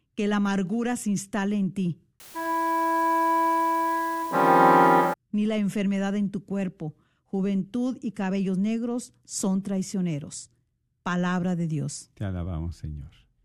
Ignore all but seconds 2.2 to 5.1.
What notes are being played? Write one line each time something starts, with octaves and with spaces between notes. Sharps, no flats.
E4
D#3 F3 G3 C4 C#4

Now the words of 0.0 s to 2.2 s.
que la amargura se instale en ti,